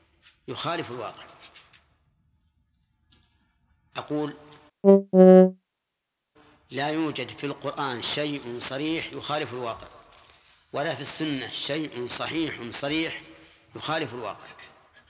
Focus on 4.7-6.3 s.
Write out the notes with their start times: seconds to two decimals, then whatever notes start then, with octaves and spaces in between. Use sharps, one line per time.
4.85 G3
5.14 F#3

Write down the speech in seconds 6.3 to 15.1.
لا يوجد في القرآن شيء صريح يخالف الواقع. ولا في السنة شيء صحيح صريح يخالف الواقع.